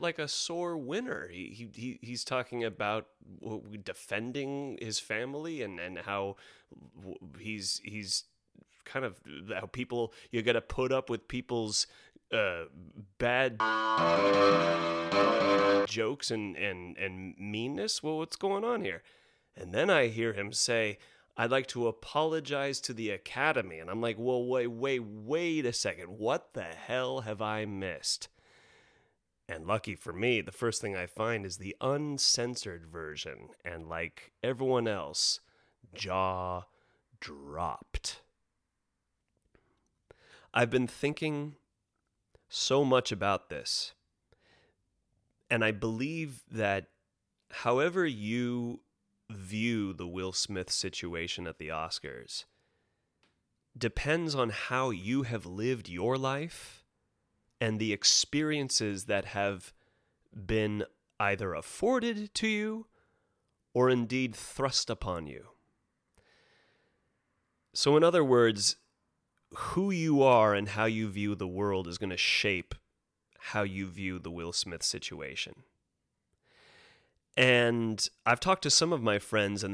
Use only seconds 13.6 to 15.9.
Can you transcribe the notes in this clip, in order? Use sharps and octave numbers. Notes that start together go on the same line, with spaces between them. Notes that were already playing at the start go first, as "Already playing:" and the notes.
Already playing: A2
E2
G2
G2
E2
G2
A2
G2
G2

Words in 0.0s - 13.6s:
like a sore winner. He, he he's talking about defending his family and, and how he's he's kind of how people you got to put up with people's uh, bad